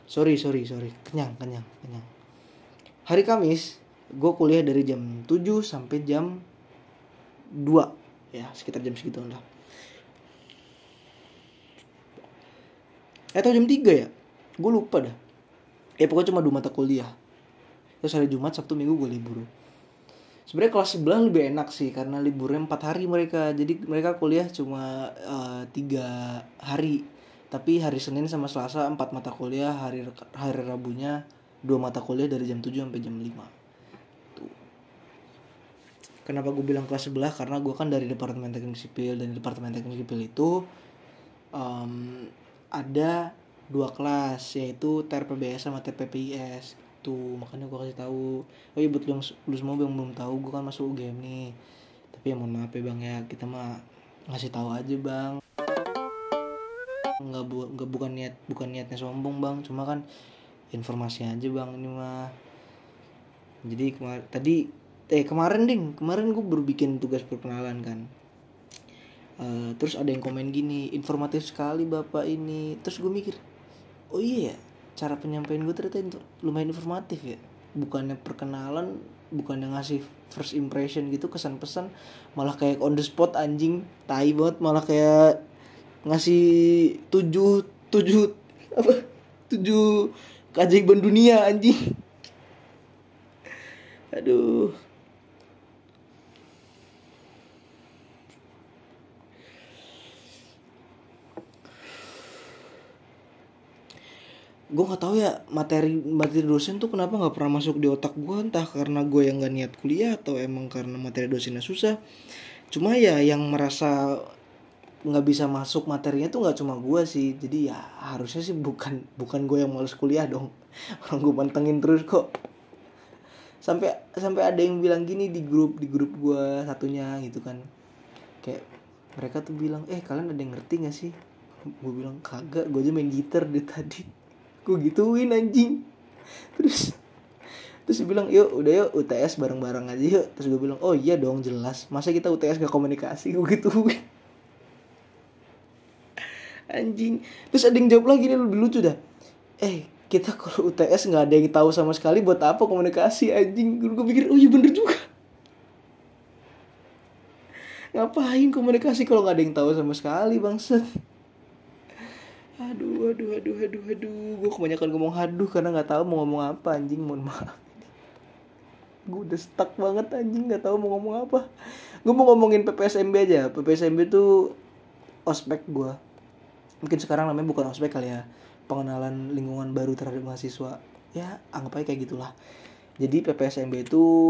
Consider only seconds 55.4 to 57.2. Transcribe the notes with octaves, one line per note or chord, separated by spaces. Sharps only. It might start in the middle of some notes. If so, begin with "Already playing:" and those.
D3 D5
D#3 C#5
E3 C5
F#3 A#4
C4 A4
D4
A#4
B4
C5
C#5
C#4 G5